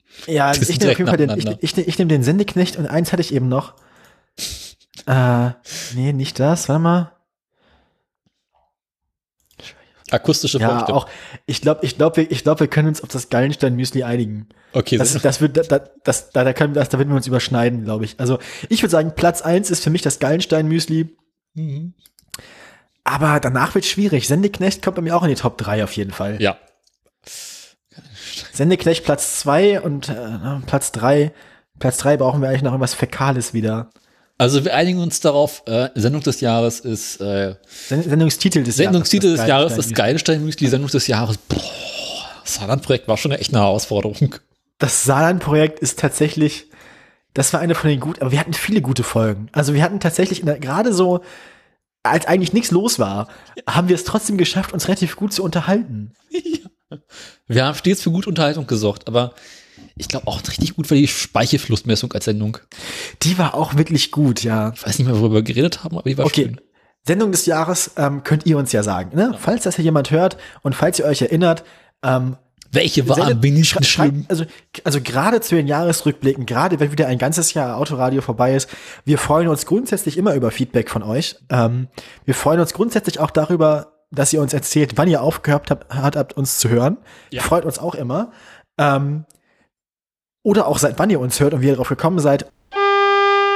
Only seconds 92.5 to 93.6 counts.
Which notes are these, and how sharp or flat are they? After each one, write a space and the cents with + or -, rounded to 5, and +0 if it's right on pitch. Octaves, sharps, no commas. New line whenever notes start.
G4 +35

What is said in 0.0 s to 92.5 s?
Ja, also ich nehme auf jeden Fall den, ich, ich, ich nehme den Sendeknecht und eins hatte ich eben noch. Äh, nee, nicht das, warte mal. Akustische Ja, auch, ich glaube, ich glaube, wir, ich glaube, wir können uns auf das Gallenstein-Müsli einigen. Okay, Das, das, das wird, da, das, da, da können, das, da werden wir uns überschneiden, glaube ich. Also, ich würde sagen, Platz eins ist für mich das Gallenstein-Müsli. Mhm. Aber danach wird schwierig. Sendeknecht kommt bei mir auch in die Top 3 auf jeden Fall. Ja. Sendeknecht Platz zwei und äh, Platz drei. Platz drei brauchen wir eigentlich noch irgendwas Fäkales wieder. Also wir einigen uns darauf, äh, Sendung des Jahres ist äh, Send Sendungstitel des Sendungstitel Jahres. des Jahres ist. Geilenstein-Müsli, Sendung des Jahres. Boah, Saarland-Projekt war schon echt eine Herausforderung. Das Saarland-Projekt ist tatsächlich, das war eine von den guten, aber wir hatten viele gute Folgen. Also wir hatten tatsächlich gerade so, als eigentlich nichts los war, haben wir es trotzdem geschafft, uns relativ gut zu unterhalten. Wir haben stets für gute Unterhaltung gesorgt, aber ich glaube auch richtig gut war die Speichelflussmessung als Sendung. Die war auch wirklich gut, ja. Ich weiß nicht mehr, worüber wir geredet haben, aber die war Okay. schön. Sendung des Jahres ähm, könnt ihr uns ja sagen. Ne? Falls das hier jemand hört und falls ihr euch erinnert, ähm, Welche war Sendet- am wenigsten schrei- schlimm? Also, also gerade zu den Jahresrückblicken, gerade wenn wieder ein ganzes Jahr Autoradio vorbei ist, wir freuen uns grundsätzlich immer über Feedback von euch. Ähm, wir freuen uns grundsätzlich auch darüber, dass ihr uns erzählt, wann ihr aufgehört habt, habt, habt uns zu hören. Ja. Freut uns auch immer. Ähm, oder auch seit wann ihr uns hört und wie ihr darauf gekommen seid.